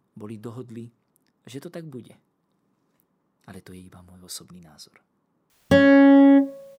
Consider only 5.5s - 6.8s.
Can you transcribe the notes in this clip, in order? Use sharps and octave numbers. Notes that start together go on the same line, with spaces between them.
C#4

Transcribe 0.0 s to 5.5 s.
boli dohodli, že to tak bude. Ale to je iba môj osobný názor.